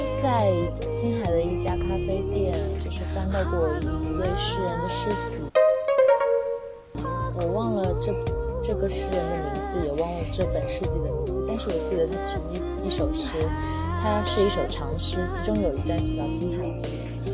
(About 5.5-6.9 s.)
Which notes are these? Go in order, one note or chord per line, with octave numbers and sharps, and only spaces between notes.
C5 D#5
C#5
C5
A#4 C#5
A#4 C#5